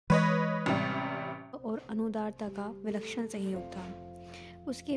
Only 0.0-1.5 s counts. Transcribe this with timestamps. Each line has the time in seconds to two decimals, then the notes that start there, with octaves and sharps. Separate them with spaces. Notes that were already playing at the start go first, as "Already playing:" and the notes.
0.10 E3 G#3 B4 C#5 D#5
0.66 A1 C3 G3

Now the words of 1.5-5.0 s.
और अनुदारता का विलक्षण सहयोग था। उसके